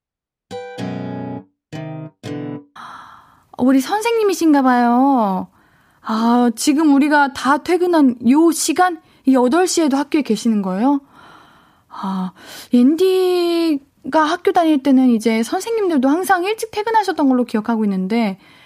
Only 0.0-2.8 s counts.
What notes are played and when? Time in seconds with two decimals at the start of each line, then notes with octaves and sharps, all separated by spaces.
0.51 B4 G5
0.78 F#2 B2 G#3 C#4 A4 A#4
1.73 C3 D#3
2.23 B2 D3 E3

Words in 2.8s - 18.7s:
우리 선생님이신가 봐요. 아, 지금 우리가 다 퇴근한 요 시간? 8시에도 학교에 계시는 거예요? 아, 앤디가 학교 다닐 때는 이제 선생님들도 항상 일찍 퇴근하셨던 걸로 기억하고 있는데,